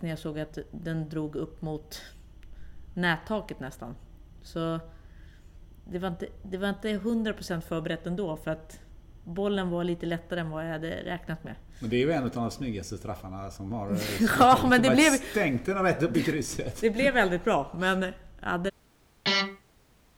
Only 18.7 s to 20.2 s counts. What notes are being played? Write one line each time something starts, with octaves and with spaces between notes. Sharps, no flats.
G3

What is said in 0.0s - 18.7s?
när jag såg att den drog upp mot nättaket nästan. Så det var inte, det var inte 100% förberett ändå för att bollen var lite lättare än vad jag hade räknat med. Men det är ju en av de snyggaste straffarna som har... Ja, men det blev- Stängt den rätt upp i krysset. Det blev väldigt bra, men hade